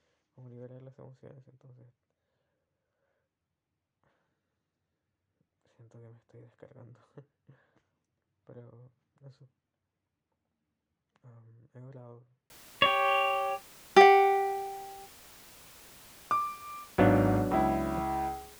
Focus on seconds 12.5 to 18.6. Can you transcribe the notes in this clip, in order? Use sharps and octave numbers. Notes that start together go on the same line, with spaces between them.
G4 C#5
G4 F#5
D6
G#1 G#2 F#3 B3 D4 F5
C#2 E4